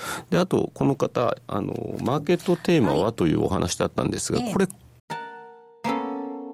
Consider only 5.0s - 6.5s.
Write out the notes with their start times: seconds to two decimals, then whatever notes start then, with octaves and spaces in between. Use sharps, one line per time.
5.10 A#4 F#5 A5
5.84 A#3 B3 C#4 A4